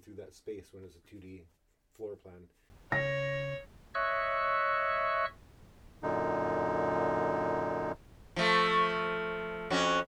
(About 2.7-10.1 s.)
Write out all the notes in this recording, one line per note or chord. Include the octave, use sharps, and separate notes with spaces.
C#3 C#5 A#6
C#5 D#5 E5 C#6 E6 F#6
F#2 A#2 D3 D#4
F3 A3
F2 C#4 F#4